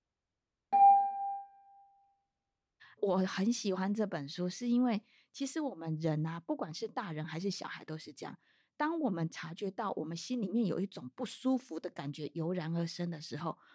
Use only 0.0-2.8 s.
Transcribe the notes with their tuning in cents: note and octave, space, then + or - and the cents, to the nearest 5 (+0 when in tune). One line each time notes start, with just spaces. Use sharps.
G5 +25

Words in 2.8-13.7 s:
我很喜欢这本书，是因为其实我们人啊，不管是大人还是小孩，都是这样。当我们察觉到我们心里面有一种不舒服的感觉油然而生的时候，